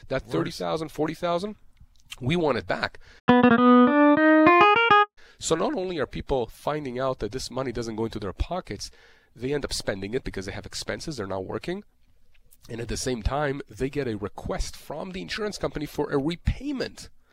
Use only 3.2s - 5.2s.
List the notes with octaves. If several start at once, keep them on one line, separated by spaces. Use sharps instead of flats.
B3
B3
A#3
B3
D4
D#4
F4
G#4
A#4
G#4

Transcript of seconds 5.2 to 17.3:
So not only are people finding out that this money doesn't go into their pockets, they end up spending it because they have expenses, they're not working. And at the same time, they get a request from the insurance company for a repayment.